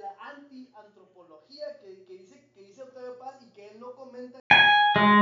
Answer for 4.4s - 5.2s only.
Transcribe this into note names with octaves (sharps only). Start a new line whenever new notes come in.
G#5
G#3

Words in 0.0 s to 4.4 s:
la anti-antropología que, que, dice, que dice Octavio Paz y que él no comenta